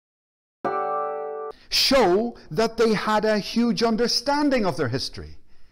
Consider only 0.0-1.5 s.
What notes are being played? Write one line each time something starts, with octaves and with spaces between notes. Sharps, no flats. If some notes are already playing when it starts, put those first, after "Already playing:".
G4 A4 D5 F#5